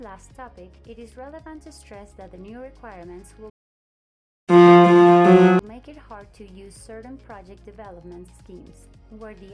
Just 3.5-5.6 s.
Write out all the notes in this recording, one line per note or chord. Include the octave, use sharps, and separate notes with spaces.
F3
F3
F#3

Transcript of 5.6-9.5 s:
make it hard to use certain project development schemes, where the